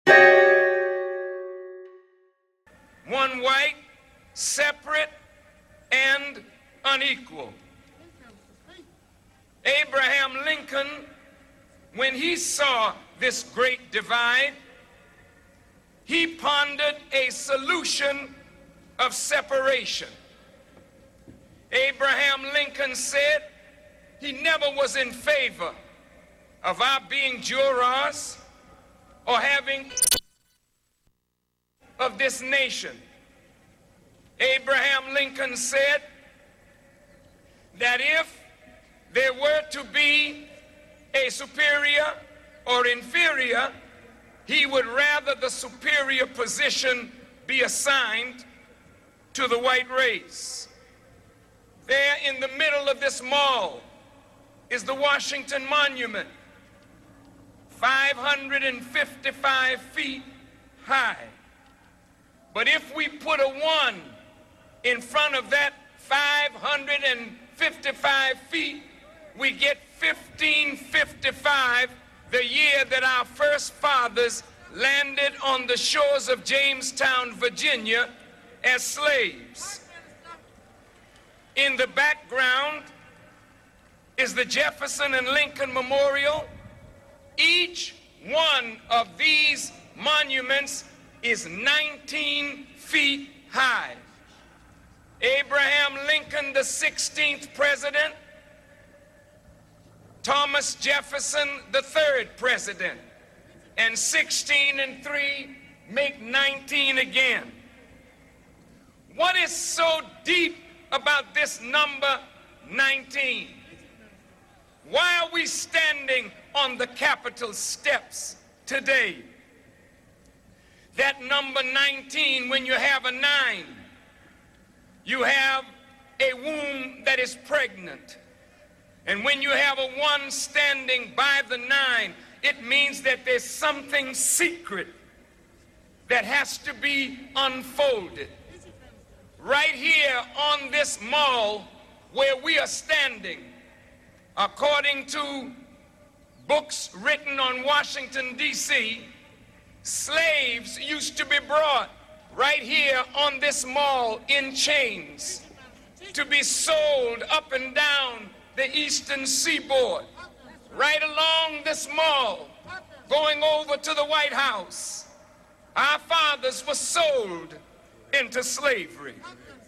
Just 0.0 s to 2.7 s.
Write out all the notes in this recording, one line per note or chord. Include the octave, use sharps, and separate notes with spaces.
F#4 G4 C#5 D#5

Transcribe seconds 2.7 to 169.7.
one white, separate, and unequal. Abraham Lincoln, when he saw this great divide, he pondered a solution of separation. Abraham Lincoln said he never was in favor of our being jurors or having of this nation. Abraham Lincoln said that if there were to be a superior or inferior, he would rather the superior position be assigned to the white race. There in the middle of this mall is the Washington Monument, 555 feet high. But if we put a one in front of that 555 feet, we get 1555, the year that our first fathers landed on the shores of Jamestown, Virginia, as slaves. In the background is the Jefferson and Lincoln Memorial. Each one of these monuments is 19 feet high. Abraham Lincoln, the 16th president, Thomas Jefferson, the third president, and 16 and 3 make 19 again. What is so deep about this number 19? Why are we standing on the Capitol steps today? That number 19, when you have a nine, you have a womb that is pregnant. And when you have a one standing by the nine, it means that there's something secret that has to be unfolded right here on this mall where we are standing, according to books written on Washington, D.C., slaves used to be brought right here on this mall in chains to be sold up and down the eastern seaboard, right along this mall, going over to the White House. Our fathers were sold into slavery.